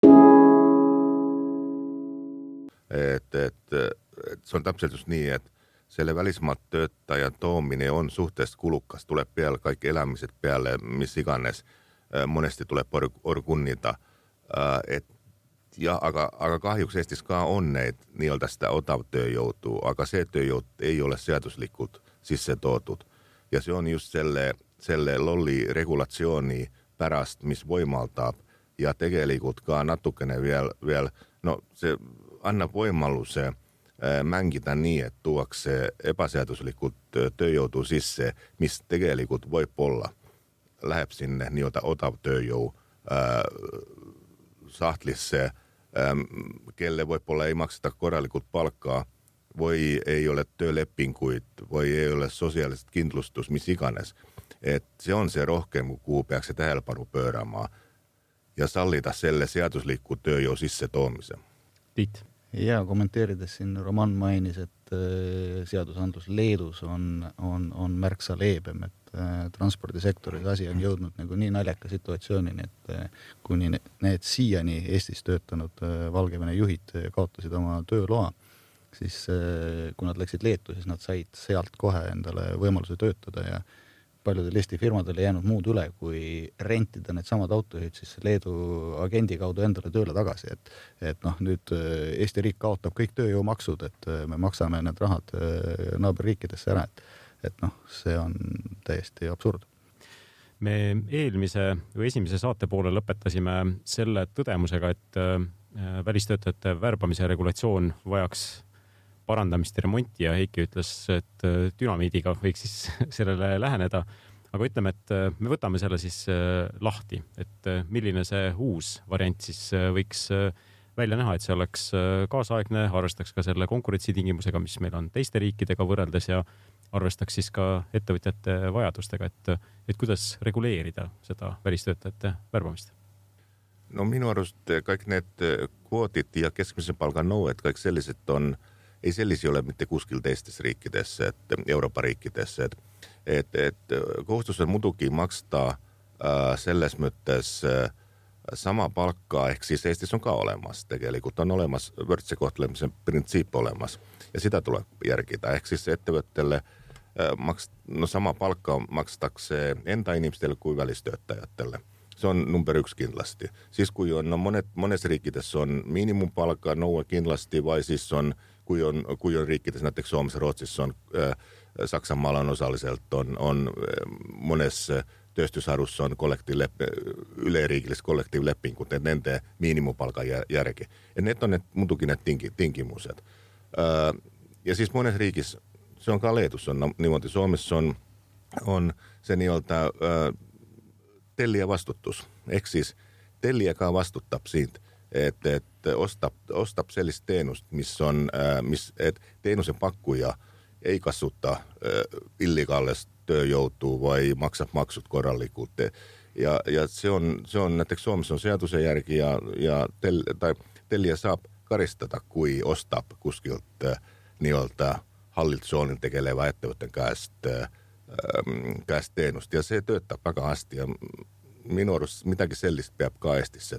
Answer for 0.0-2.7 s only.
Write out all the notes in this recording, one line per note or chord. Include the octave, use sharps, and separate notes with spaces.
C#4 E4 G#4